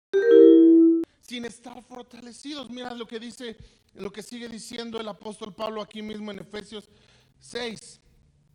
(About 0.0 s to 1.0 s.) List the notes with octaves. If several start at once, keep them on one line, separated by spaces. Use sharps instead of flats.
G4
A#4
E4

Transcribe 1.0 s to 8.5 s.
sin estar fortalecidos. Mira lo que dice lo que sigue diciendo el apóstol Pablo aquí mismo en Efesios 6.